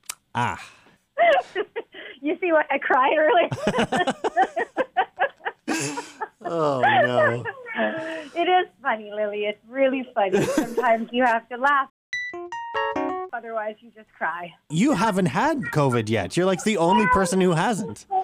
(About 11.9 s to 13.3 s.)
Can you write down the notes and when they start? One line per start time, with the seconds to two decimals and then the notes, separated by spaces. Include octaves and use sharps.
12.13 B6
12.34 F4
12.52 A#5
12.75 A4 C#5 A#5
12.96 C#4 D#4 F#4
13.09 F#4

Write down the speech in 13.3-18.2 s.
otherwise you just cry. You haven't had COVID yet. You're like the only person who hasn't.